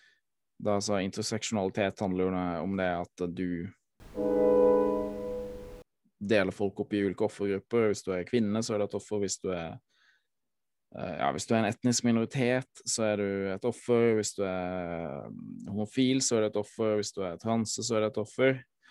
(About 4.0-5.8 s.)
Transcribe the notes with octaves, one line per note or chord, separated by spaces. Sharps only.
D3 G#3 D#4 B4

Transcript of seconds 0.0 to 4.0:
Da altså Interseksjonalitet handler jo om det at du